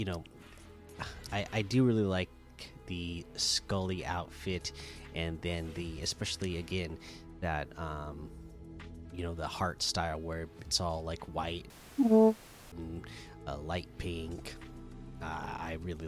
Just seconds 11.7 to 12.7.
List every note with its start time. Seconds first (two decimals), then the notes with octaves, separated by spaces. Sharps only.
11.98 C#4
12.03 A#3
12.09 A3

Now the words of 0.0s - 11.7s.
know, I I do really like the Scully outfit, and then the especially again that um you know the heart style where it's all like white